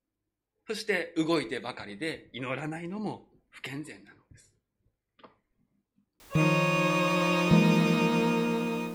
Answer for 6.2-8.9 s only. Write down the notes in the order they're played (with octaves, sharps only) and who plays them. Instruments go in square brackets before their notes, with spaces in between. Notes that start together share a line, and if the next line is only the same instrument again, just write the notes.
[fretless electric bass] D#3 [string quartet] F3 D#4 D#6 [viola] C#5
[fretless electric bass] E3 G#3 [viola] A#3